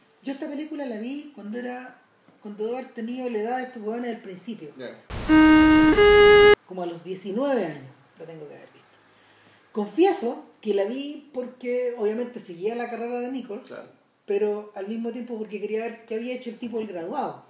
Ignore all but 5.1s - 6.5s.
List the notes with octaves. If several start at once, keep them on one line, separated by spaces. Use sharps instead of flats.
D#4
G#4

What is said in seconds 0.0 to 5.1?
yo esta película la vi cuando era, cuando debo haber tenido la edad de estos huevones del principio, Ya.